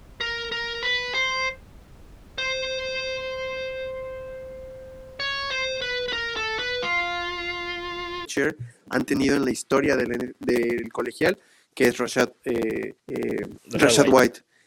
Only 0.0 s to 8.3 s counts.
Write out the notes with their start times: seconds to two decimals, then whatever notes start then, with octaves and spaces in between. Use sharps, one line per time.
0.21 A#4
0.52 A#4
0.83 B4
1.14 C5
2.38 C5
5.20 C#5
5.50 C5
5.82 B4
6.08 B4
6.13 A#4
6.36 A4
6.59 B4
6.83 F4